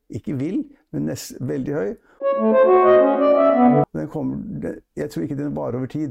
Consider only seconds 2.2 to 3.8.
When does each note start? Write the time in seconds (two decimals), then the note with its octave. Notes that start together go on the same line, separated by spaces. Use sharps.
2.22 C#5
2.38 A3
2.52 C5
2.66 F#4
2.84 D#5
2.99 C#4
3.20 D5
3.37 E5
3.54 B3
3.69 D3